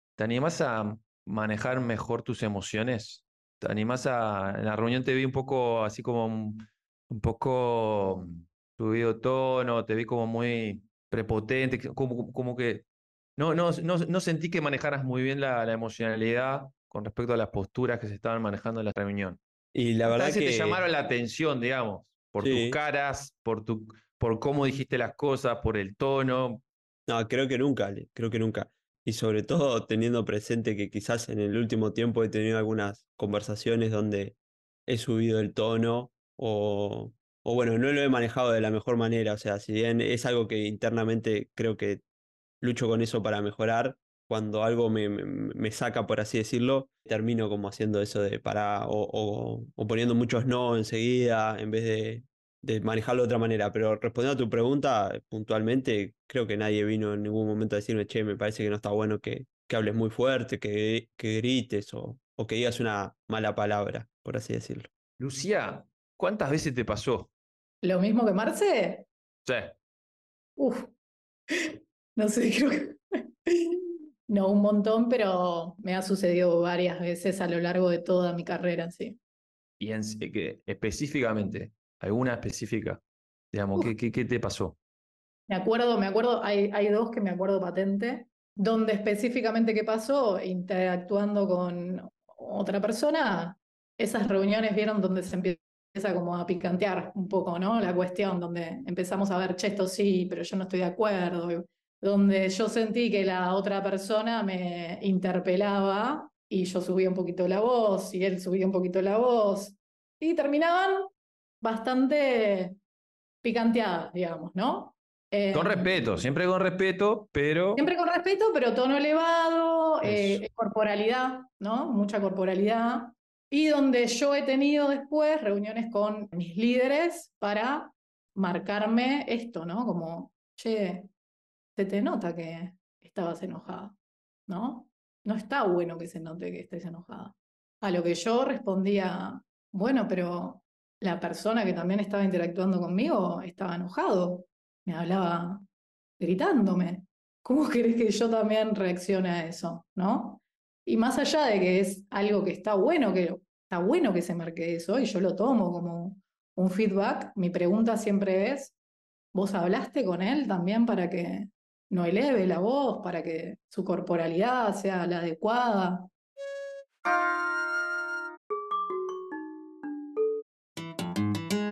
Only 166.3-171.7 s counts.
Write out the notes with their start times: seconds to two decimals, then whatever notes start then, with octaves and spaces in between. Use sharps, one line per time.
166.37 C#5
167.05 D#4 F4 D6 F6
168.50 G#4
168.71 D6
168.90 F#4
169.09 C#6
169.32 D#4
169.83 D4
170.17 A4
170.77 E3
170.99 F2
171.16 G#2
171.35 E3
171.50 G#3